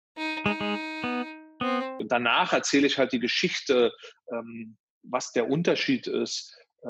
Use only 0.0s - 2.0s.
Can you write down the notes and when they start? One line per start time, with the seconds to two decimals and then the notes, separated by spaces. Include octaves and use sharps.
0.17 D#4
0.46 G#3 D#4
0.61 G#3
1.04 B3
1.61 B3 C4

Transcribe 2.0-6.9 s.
Und danach erzähle ich halt die Geschichte, ähm, was der Unterschied ist äh,